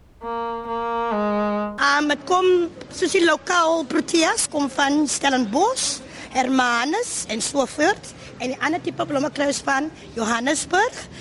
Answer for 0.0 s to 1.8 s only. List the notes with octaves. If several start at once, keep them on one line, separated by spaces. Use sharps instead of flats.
A#3
A#3
G#3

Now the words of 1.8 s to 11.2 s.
Um, dit kom soos die lokaal proteas kom van Stellenbosch, Hermanus en so voort. En die ander tipe blomme kry ons van Johannesburg,